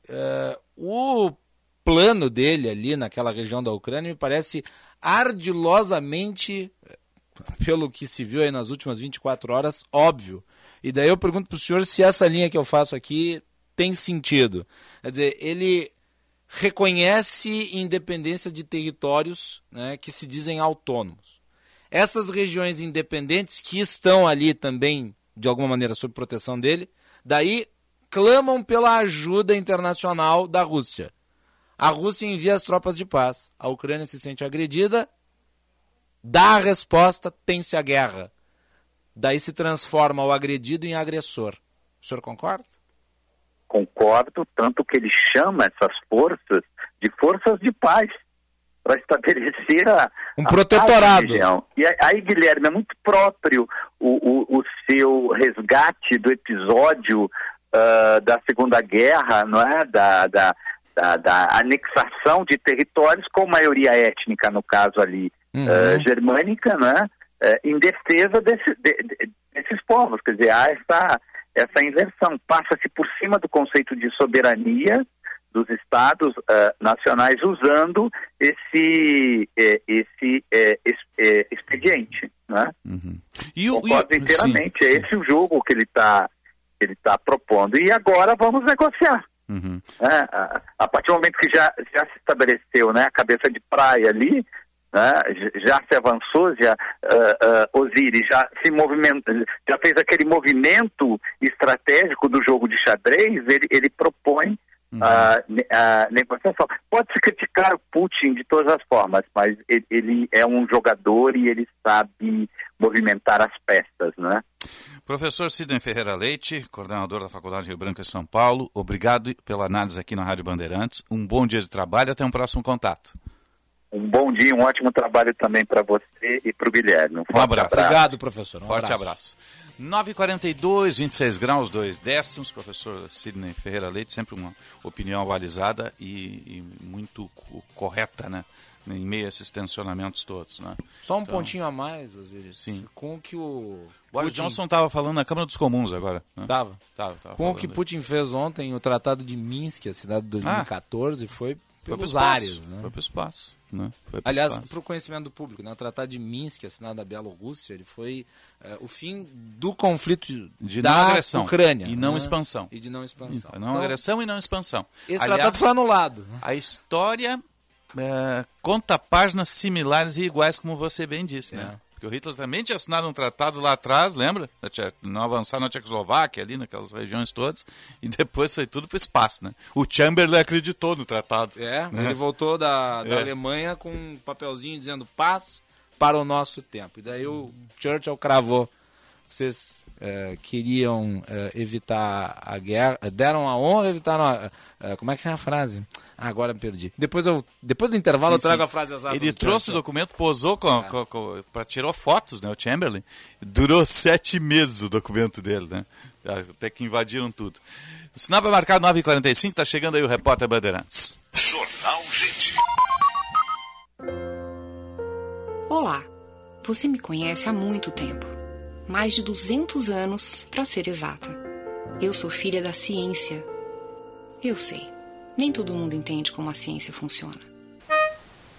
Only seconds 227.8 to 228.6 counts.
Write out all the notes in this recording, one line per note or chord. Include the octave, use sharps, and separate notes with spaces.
D#5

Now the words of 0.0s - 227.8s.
Uh, o plano dele ali naquela região da Ucrânia me parece ardilosamente, pelo que se viu aí nas últimas 24 horas, óbvio. E daí eu pergunto para o senhor se essa linha que eu faço aqui tem sentido. Quer dizer, ele reconhece independência de territórios né, que se dizem autônomos. Essas regiões independentes que estão ali também, de alguma maneira, sob proteção dele, daí clamam pela ajuda internacional da Rússia. A Rússia envia as tropas de paz. A Ucrânia se sente agredida, dá a resposta, tem-se a guerra. Daí se transforma o agredido em agressor. O senhor concorda? Concordo, tanto que ele chama essas forças de forças de paz para estabelecer a, um protetorado. E aí, Guilherme, é muito próprio o, o, o seu resgate do episódio uh, da Segunda Guerra, não é? Da, da, da, da, anexação de territórios com maioria étnica, no caso ali, uhum. uh, germânica, não é? Uh, em defesa desse, de, de, desses povos. Quer dizer, há essa, essa inversão. Passa-se por cima do conceito de soberania dos estados uh, nacionais usando esse, eh, esse eh, eh, expediente. Né? Uhum. E o, Concordo inteiramente. Sim, é esse o jogo que ele está ele tá propondo. E agora vamos negociar. Uhum. É, a, a, partir do momento que já, já se estabeleceu né, a cabeça de praia ali, né, já se avançou, já uh, uh, Osiris já se movimenta, já fez aquele movimento estratégico do jogo de xadrez, ele, ele propõe uhum. a, a negociação. Pode-se criticar o Putin de todas as formas, mas ele, ele, é um jogador e ele sabe movimentar as peças, né? Professor Sidney Ferreira Leite, coordenador da Faculdade Rio Branco de São Paulo, obrigado pela análise aqui na Rádio Bandeirantes. Um bom dia de trabalho, até um próximo contato. Um bom dia, um ótimo trabalho também para você e para o Guilherme. Um, um abraço. abraço. Obrigado, professor. Um Forte abraço. abraço. 9h42, 26 graus, 2 décimos. Professor Sidney Ferreira Leite, sempre uma opinião avalizada e, e muito correta, né? Em meio a esses tensionamentos todos, né? Só um então, pontinho a mais, Osiris. Sim. Com o que o. Boris Putin... Johnson estava falando na Câmara dos Comuns agora. Né? Tava. tava, tava Com o que Putin fez ontem, o Tratado de Minsk, a cidade de 2014, ah, foi pelos foi ares. Né? Foi para o espaço. Né? Aliás, para o conhecimento do público, né? o Tratado de Minsk, assinado da Bielorrússia, ele foi uh, o fim do conflito de da agressão Ucrânia. E não né? expansão. E de não expansão. Não então, agressão e não expansão. Esse Aliás, tratado foi anulado. A história uh, conta páginas similares e iguais, como você bem disse. Né? É. Né? Porque o Hitler também tinha assinado um tratado lá atrás, lembra? Não avançar na Tchecoslováquia, ali naquelas regiões todas, e depois foi tudo para o espaço, né? O Chamberlain acreditou no tratado. É, né? ele voltou da, da é. Alemanha com um papelzinho dizendo paz para o nosso tempo. E daí o Churchill cravou. Vocês é, queriam é, evitar a guerra, deram a honra, evitaram a, como é que é a frase? Ah, agora me perdi. Depois, eu, depois do intervalo sim, eu trago sim. a frase exata. Ele trouxe o documento, posou, com, é. com, com, pra, tirou fotos, né, o Chamberlain. Durou sete meses o documento dele, né? Até que invadiram tudo. O sinal vai marcar 9h45, tá chegando aí o repórter Bandeirantes. Jornal Gente. Olá, você me conhece há muito tempo. Mais de 200 anos, para ser exata. Eu sou filha da ciência. Eu sei. Nem todo mundo entende como a ciência funciona.